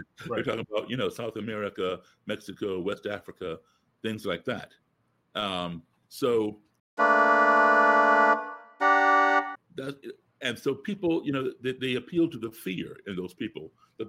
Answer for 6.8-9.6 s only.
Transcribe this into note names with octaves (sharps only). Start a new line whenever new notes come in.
A3 A#3 D4 B4
D4 G4 F#5 A#5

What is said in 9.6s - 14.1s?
that, and so people, you know, they, they appeal to the fear in those people that